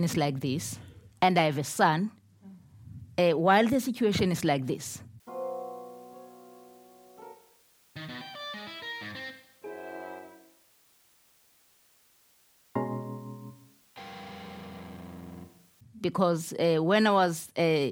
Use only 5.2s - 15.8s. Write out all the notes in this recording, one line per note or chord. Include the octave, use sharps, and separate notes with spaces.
B2 F#3 F4 C5
C#5
A4 A#4
D#3
B2
G5
D5
G#3
E4
A#4
G#2
C4
F#2 E4 G#4 C5
B2 G#3 C#4 A#5 C6
F2 G3 A#4 B4 F5 G5